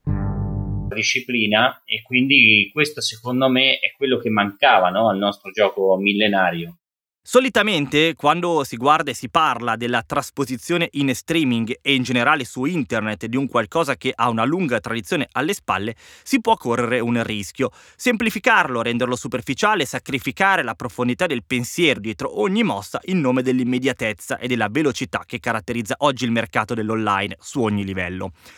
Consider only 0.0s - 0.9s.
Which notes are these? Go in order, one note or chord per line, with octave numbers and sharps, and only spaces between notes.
G#1 G2 D3